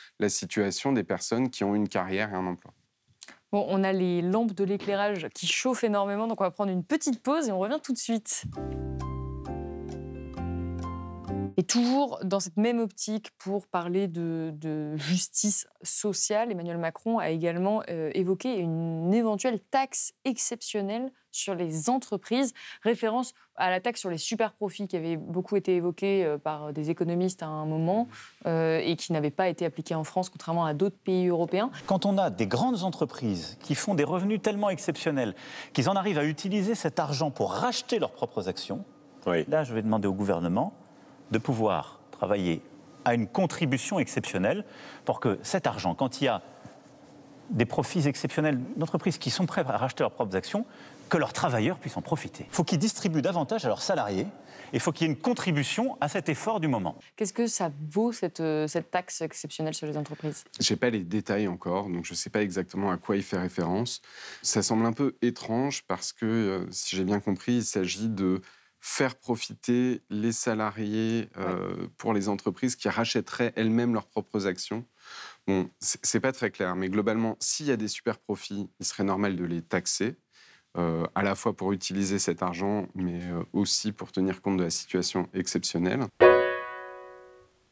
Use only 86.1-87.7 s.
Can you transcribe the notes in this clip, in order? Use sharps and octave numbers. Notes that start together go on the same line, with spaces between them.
F#4 B4 C#5 D#5